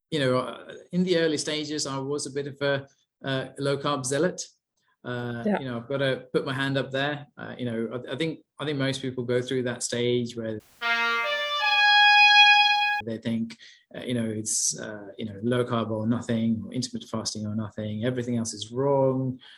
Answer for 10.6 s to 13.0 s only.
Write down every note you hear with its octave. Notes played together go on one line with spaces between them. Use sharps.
A#3
D5
G#5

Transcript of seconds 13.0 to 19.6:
they think, uh, you know, it's uh, you know low carb or nothing, or intermittent fasting or nothing. Everything else is wrong.